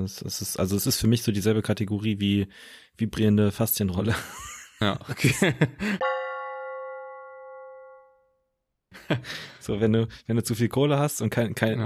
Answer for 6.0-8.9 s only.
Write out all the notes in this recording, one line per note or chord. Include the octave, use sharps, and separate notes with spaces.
C5 G#5 C#6 F6 B6